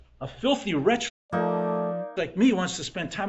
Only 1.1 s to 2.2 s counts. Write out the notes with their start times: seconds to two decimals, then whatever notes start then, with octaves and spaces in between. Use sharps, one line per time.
1.32 F3 A3 A#3 D#4 D5